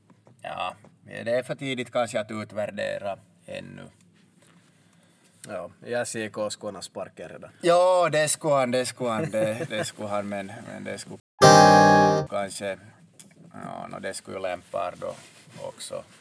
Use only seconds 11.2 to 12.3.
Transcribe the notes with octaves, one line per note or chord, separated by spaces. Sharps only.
G2 D#3 C4 G4 C#5 G#5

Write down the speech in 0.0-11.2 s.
ja, det är för tidigt kanske att utvärdera ännu. Ja, jag ser JCK skulle han sparka redan. Ja, det skulle han, det skulle han, det, det skulle han, men, men det skulle